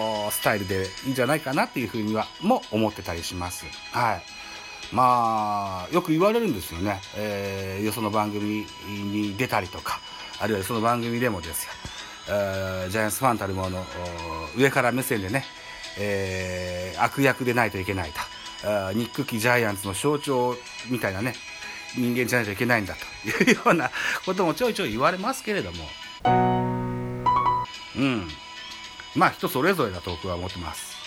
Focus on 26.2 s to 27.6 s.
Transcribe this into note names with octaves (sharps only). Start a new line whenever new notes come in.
B2 F#3 F#5
B5
C#6
B5